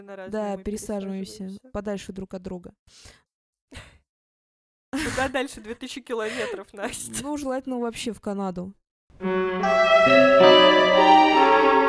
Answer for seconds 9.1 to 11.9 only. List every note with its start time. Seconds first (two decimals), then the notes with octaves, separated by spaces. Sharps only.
9.22 F#3
9.63 G4 E5
10.06 C3 C#5 E6
10.40 F#3 D#4 D5 B5
10.96 G4 G5 A#5
11.35 C#4 G4 A4 A#5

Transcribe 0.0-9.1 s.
Да, пересаживаемся подальше друг от друга. Куда дальше? 2000 километров, Настя. Ну, желательно вообще в Канаду